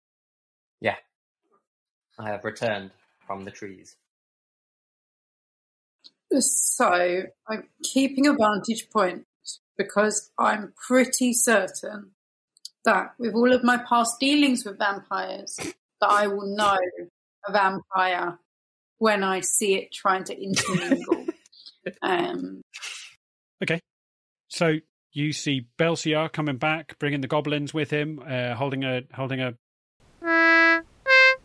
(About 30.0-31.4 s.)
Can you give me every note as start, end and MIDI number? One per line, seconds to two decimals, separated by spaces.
30.24 30.75 64
31.08 31.30 72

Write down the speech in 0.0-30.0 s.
Yeah. I have returned from the trees. So I'm keeping a vantage point because I'm pretty certain that with all of my past dealings with vampires, that I will know a vampire when I see it trying to intermingle. um, Okay. So you see Belciar coming back, bringing the goblins with him, uh, holding a holding a